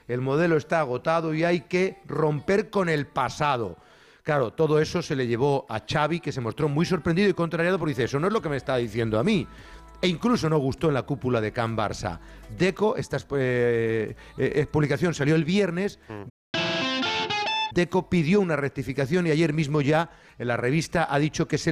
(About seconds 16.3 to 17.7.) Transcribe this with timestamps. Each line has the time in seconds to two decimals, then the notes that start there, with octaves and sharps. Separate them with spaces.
16.55 F3 E4
16.81 C4
17.03 F4 A4
17.30 G#4
17.47 A5